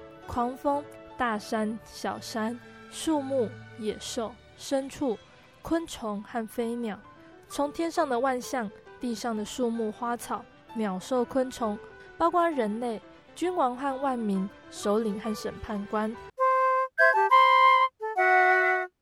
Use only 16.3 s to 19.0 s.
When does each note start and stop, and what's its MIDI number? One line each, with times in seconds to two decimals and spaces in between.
16.37 16.82 72
16.98 17.11 72
16.98 17.11 76
16.98 17.11 91
16.98 17.11 92
17.13 17.28 67
17.13 17.28 81
17.30 17.84 72
17.30 17.84 83
17.30 17.84 84
18.01 18.15 69
18.15 18.81 66
18.15 18.81 76
18.15 18.81 78